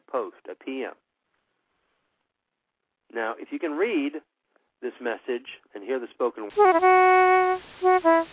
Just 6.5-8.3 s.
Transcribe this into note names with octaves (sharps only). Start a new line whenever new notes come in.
G#4
F#4
E4
F#4
F#4
E4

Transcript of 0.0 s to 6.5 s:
post, a PM. Now, if you can read this message and hear the spoken